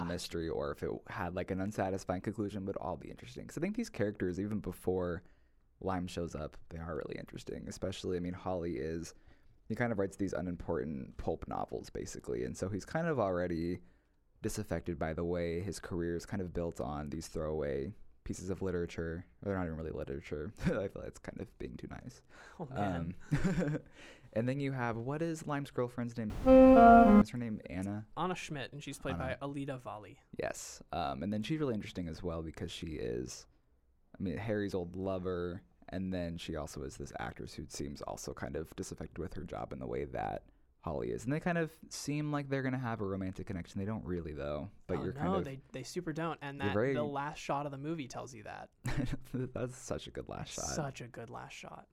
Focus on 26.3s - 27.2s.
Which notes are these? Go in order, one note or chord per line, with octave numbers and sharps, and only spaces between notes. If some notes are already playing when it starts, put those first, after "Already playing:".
C4
A#3
G#3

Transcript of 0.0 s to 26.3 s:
Yeah. mystery or if it had like an unsatisfying conclusion, would all be interesting. Because I think these characters, even before Lime shows up, they are really interesting. Especially, I mean, Holly is he kind of writes these unimportant pulp novels basically, and so he's kind of already disaffected by the way his career is kind of built on these throwaway pieces of literature. They're not even really literature. I feel like it's kind of being too nice. Oh man, Um, and then you have what is Lime's girlfriend's name?